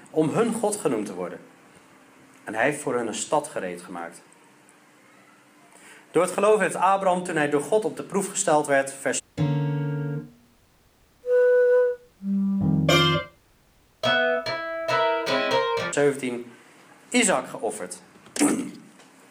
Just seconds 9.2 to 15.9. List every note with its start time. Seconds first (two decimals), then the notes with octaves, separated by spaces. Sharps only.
9.37 D3 A#3 C#4
11.25 B4
12.20 G3
12.61 F2 D#3
12.89 F4 C5 D5
14.03 B3 E5
14.46 E4
14.88 E4 A#4 B4 E5
15.26 G#3 C4 C#4 E4
15.51 A#4 C5
15.77 F3 G3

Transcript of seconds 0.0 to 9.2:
om hun God genoemd te worden. En hij heeft voor hen een stad gereed gemaakt. Door het geloof heeft Abraham, toen hij door God op de proef gesteld werd, vers